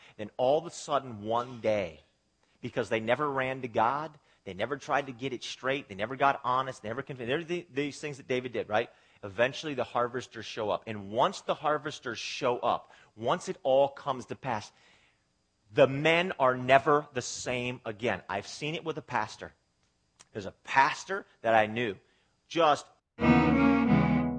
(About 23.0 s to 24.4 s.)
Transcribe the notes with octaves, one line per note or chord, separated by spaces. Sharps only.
D#2 C#3 E3 B3 D#4
A#3 C#4
D#2 C#3 E3 G#3 B3